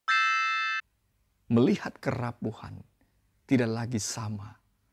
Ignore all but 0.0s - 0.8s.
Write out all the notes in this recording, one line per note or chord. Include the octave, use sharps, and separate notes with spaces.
E6 G6 A6 A#6 C7 E7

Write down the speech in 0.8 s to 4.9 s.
melihat kerapuhan tidak lagi sama